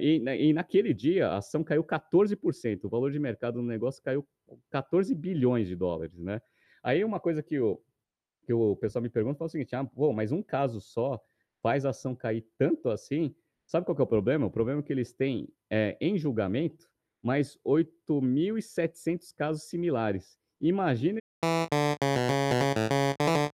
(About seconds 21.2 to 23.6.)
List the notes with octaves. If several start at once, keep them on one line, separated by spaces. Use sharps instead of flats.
E3
D3
C#3
B2
C#3
B2
C#3
A2
C#3
D3
E3
D3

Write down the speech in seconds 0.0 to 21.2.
E, né, e, naquele dia a ação caiu 14%, o valor de mercado do negócio caiu 14 bilhões de dólares, né? Aí uma coisa que o, que o pessoal me pergunta é o seguinte: ah, pô, mas um caso só faz a ação cair tanto assim, sabe qual é o problema? O problema é que eles têm é, em julgamento mais 8.700 casos similares. Imagina